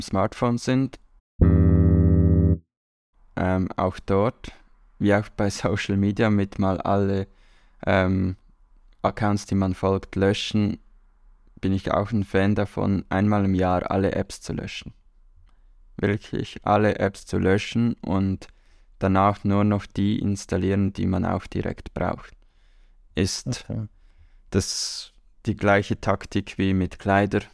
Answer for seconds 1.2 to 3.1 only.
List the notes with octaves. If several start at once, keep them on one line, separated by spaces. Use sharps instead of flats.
E2 G2